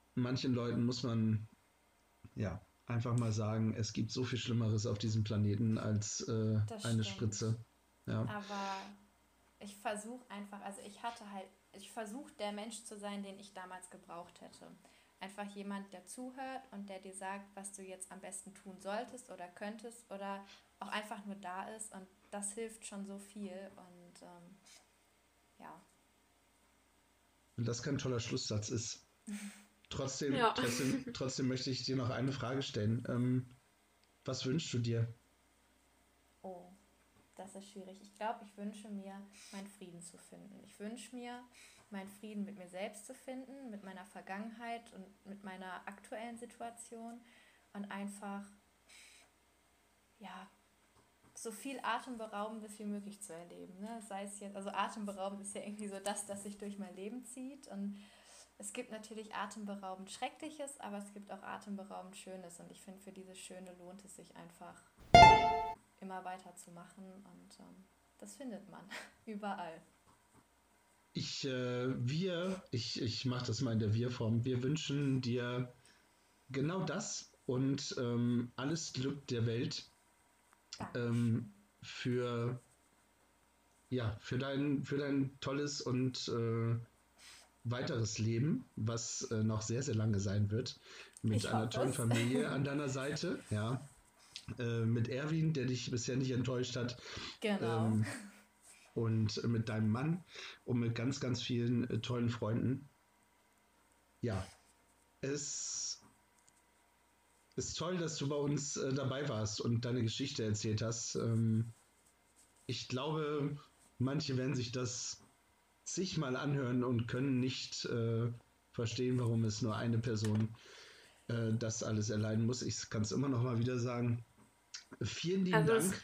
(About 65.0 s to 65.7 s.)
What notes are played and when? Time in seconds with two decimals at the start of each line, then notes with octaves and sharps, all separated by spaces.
65.15 F5
65.22 A5
65.30 A4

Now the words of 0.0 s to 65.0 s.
manchen Leuten muss man ja einfach mal sagen, es gibt so viel Schlimmeres auf diesem Planeten als äh, eine Spritze. Ja. Aber ich versuche einfach, also ich hatte halt, ich versuche der Mensch zu sein, den ich damals gebraucht hätte einfach jemand, der zuhört und der dir sagt, was du jetzt am besten tun solltest oder könntest oder auch einfach nur da ist. Und das hilft schon so viel. Und ähm, ja. Und das kein toller Schlusssatz ist. Trotzdem, ja. trotzdem, trotzdem möchte ich dir noch eine Frage stellen. Ähm, was wünschst du dir? Oh, das ist schwierig. Ich glaube, ich wünsche mir, meinen Frieden zu finden. Ich wünsche mir, meinen Frieden mit mir selbst zu finden, mit meiner Vergangenheit und mit meiner aktuellen Situation und einfach, ja, so viel Atemberaubendes wie möglich zu erleben. Ne? Sei es jetzt, also atemberaubend ist ja irgendwie so das, das sich durch mein Leben zieht und es gibt natürlich atemberaubend Schreckliches, aber es gibt auch atemberaubend Schönes und ich finde, für dieses Schöne lohnt es sich einfach